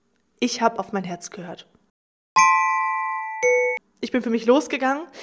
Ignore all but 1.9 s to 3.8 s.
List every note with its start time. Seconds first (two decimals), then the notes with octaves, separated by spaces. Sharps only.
2.36 A5 C6 B6 D7
3.43 B4 C#7